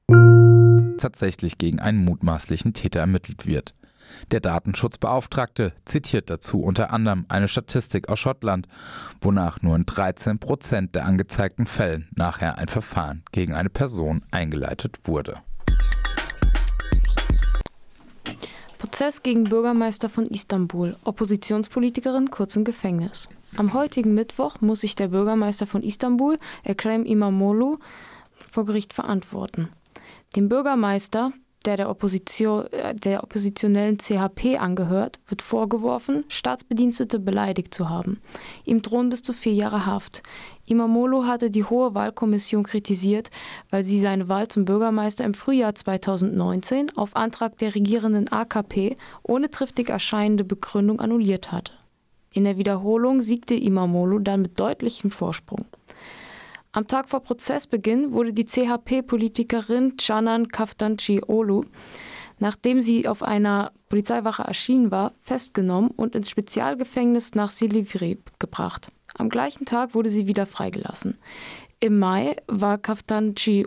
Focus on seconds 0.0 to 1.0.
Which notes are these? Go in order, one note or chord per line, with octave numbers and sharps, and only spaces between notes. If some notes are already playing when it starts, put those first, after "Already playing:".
A#2 F4 F6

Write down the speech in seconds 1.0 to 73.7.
tatsächlich gegen einen mutmaßlichen Täter ermittelt wird. Der Datenschutzbeauftragte zitiert dazu unter anderem eine Statistik aus Schottland, wonach nur in 13 Prozent der angezeigten Fällen nachher ein Verfahren gegen eine Person eingeleitet wurde. Prozess gegen Bürgermeister von Istanbul. Oppositionspolitikerin kurz im Gefängnis. Am heutigen Mittwoch muss sich der Bürgermeister von Istanbul, Ekrem Imamoglu, vor Gericht verantworten. Dem Bürgermeister, der der, Opposition, äh, der oppositionellen CHP angehört, wird vorgeworfen, Staatsbedienstete beleidigt zu haben. Ihm drohen bis zu vier Jahre Haft. Imamolo hatte die Hohe Wahlkommission kritisiert, weil sie seine Wahl zum Bürgermeister im Frühjahr 2019 auf Antrag der regierenden AKP ohne triftig erscheinende Begründung annulliert hatte. In der Wiederholung siegte Imamolo dann mit deutlichem Vorsprung. Am Tag vor Prozessbeginn wurde die CHP-Politikerin Canan Kaftanci-Olu, nachdem sie auf einer Polizeiwache erschienen war, festgenommen und ins Spezialgefängnis nach Silivri gebracht. Am gleichen Tag wurde sie wieder freigelassen. Im Mai war Kaftanci